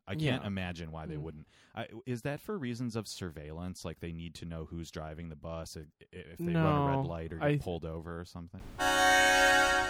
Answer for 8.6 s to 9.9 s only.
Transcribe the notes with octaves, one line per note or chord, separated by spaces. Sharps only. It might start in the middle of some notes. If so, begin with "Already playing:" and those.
C#4 D#4 F#4